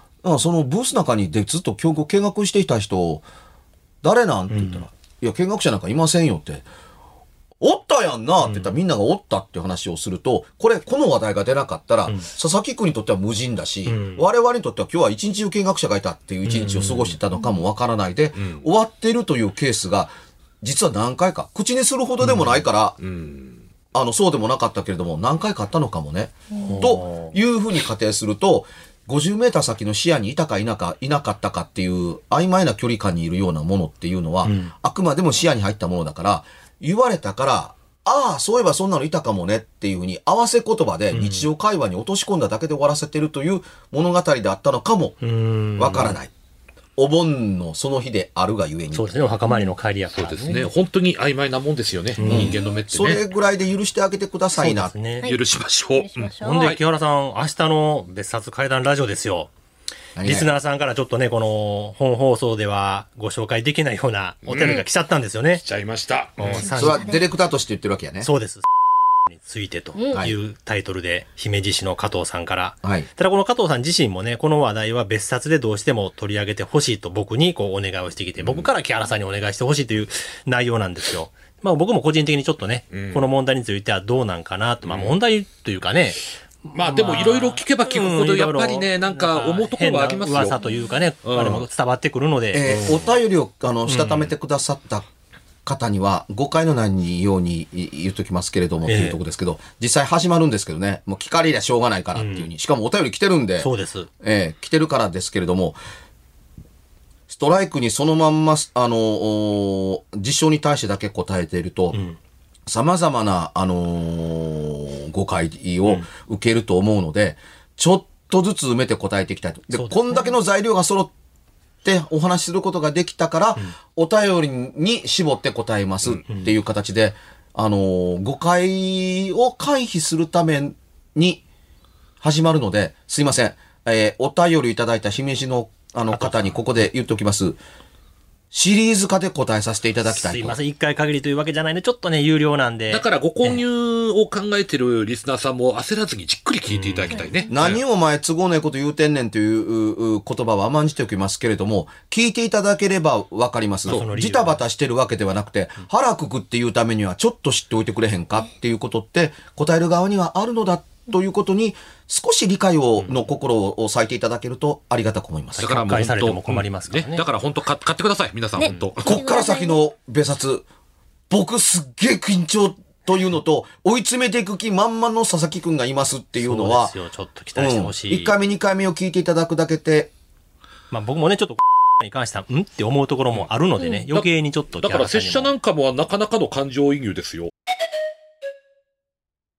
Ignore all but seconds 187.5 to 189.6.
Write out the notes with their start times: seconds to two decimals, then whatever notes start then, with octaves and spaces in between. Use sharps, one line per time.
187.67 F#5
187.80 E5
187.92 D#5
188.42 C#5